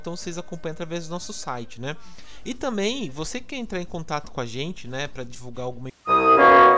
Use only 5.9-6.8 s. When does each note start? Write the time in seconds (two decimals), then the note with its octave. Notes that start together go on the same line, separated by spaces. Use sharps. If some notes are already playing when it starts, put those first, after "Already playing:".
6.08 C2 D#6
6.38 B2 A#3 C#4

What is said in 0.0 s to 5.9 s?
Então vocês acompanham através do nosso site, né? E também, você que quer entrar em contato com a gente, né, para divulgar alguma